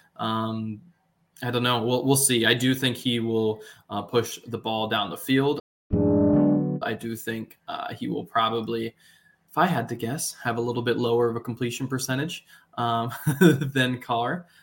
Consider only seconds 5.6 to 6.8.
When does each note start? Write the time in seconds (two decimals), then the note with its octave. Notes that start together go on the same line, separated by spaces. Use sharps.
5.93 F#2 A2 E3 G#3 D4
6.33 D3 F#3 B3